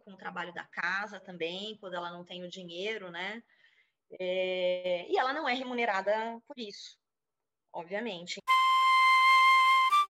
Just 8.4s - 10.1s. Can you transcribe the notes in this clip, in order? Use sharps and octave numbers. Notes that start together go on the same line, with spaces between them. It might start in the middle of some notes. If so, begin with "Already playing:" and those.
C6
D6